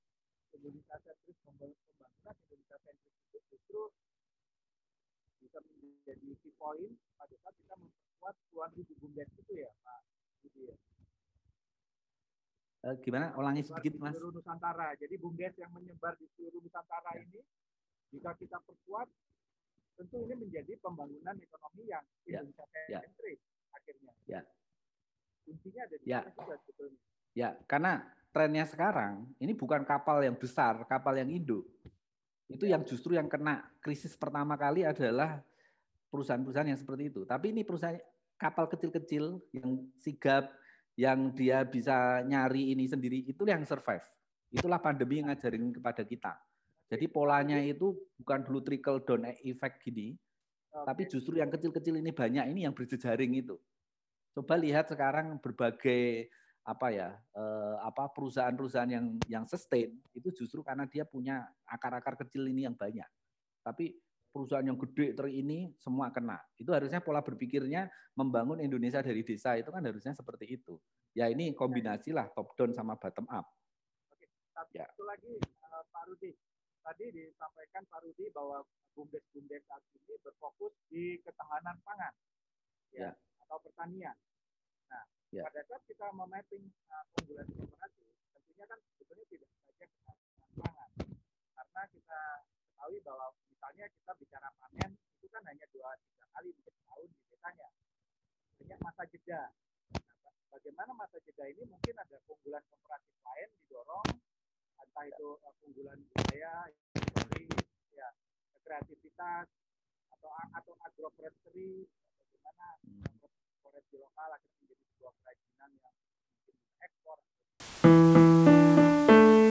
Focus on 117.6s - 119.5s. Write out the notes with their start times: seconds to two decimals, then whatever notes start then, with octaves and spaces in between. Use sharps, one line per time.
117.84 E3
118.15 E3
118.46 D4
118.77 D4
119.09 A3